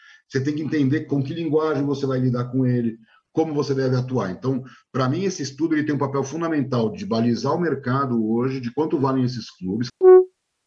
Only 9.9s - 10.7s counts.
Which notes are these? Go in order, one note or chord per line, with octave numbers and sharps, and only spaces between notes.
F#4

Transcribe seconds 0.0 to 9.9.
você tem que entender com que linguagem você vai lidar com ele, como você deve atuar. Então, para mim, esse estudo ele tem um papel fundamental de balizar o mercado hoje, de quanto valem esses clubes.